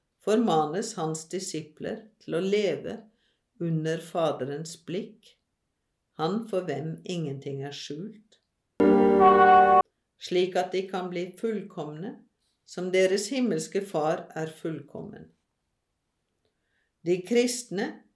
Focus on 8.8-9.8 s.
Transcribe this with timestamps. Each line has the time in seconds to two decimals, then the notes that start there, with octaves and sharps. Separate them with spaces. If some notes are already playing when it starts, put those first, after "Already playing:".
Already playing: G3 A#3 D4 G4
9.19 F#4